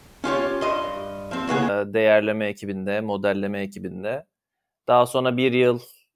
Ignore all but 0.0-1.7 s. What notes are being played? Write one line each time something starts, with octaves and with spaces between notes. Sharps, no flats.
C#4 F4 G4 C#5
G2 D#5 C6
F3 C4
A2 C#3 B3 G#4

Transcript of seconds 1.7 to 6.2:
değerleme ekibinde, modelleme ekibinde. Daha sonra bir yıl